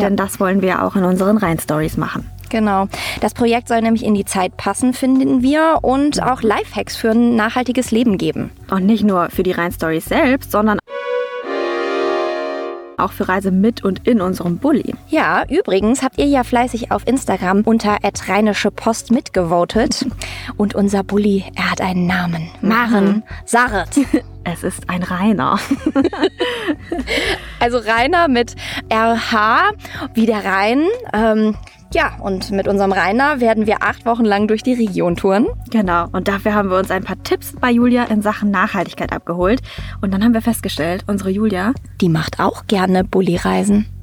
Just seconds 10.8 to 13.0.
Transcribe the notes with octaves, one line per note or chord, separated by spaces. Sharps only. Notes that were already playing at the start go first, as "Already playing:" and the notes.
B4 C#5
C#4 F4 G4 A#4 D5 D#5